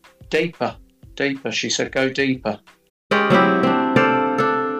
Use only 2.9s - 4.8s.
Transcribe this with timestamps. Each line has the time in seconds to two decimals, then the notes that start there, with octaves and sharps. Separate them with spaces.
3.11 G#3 C#4 G4 D5
3.30 F#3 C4 E4 G4
3.63 C4 D4
3.96 A4 C5 D5 F5
4.38 D4 A4